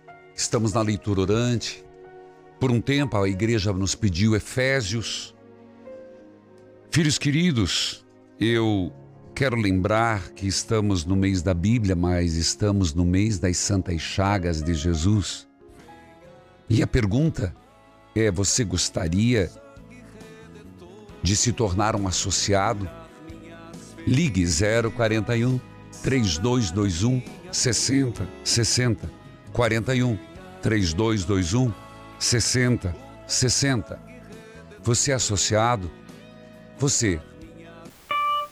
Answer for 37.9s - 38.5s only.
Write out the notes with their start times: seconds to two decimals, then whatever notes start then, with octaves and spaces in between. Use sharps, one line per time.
38.11 D5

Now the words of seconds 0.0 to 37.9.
estamos na leitura orante. Por um tempo a igreja nos pediu Efésios. Filhos queridos, eu quero lembrar que estamos no mês da Bíblia, mas estamos no mês das Santas Chagas de Jesus. E a pergunta é: você gostaria de se tornar um associado? Ligue 041 3221 60 60 41 3221 60 60. Você é associado? Você